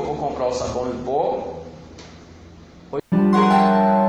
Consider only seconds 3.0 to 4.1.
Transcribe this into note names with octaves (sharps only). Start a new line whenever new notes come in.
F3 G3 D4
G#4 A#4 C#5 F#5 C6
A#4 E5 G5 A5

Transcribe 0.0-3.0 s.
vou comprar o sabão em pó, ou